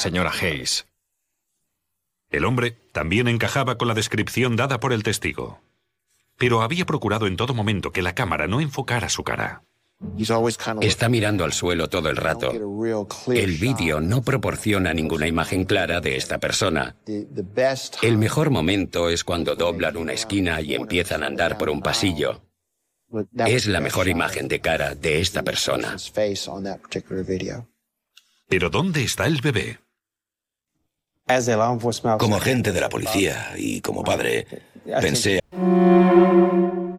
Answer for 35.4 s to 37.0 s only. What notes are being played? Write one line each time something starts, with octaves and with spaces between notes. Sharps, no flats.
F#3 F4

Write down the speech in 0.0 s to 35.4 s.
señora Hayes. El hombre también encajaba con la descripción dada por el testigo, pero había procurado en todo momento que la cámara no enfocara su cara. Está mirando al suelo todo el rato. El vídeo no proporciona ninguna imagen clara de esta persona. El mejor momento es cuando doblan una esquina y empiezan a andar por un pasillo. Es la mejor imagen de cara de esta persona. Pero ¿dónde está el bebé? Como agente de la policía y como padre, pensé